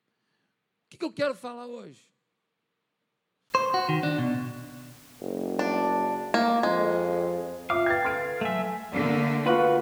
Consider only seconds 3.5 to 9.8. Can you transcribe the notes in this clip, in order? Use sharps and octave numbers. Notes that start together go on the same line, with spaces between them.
C5
F#4
D#3
D4
B2
F#1
D4
A#3
F2 G#3
F4 E5 F5 D6
B4 G5 G#6 A6
A4 B4 C6 F6 D7
F#3 A3 E5 G#5
D3 A3 A#3
F4 F#4 A4 B4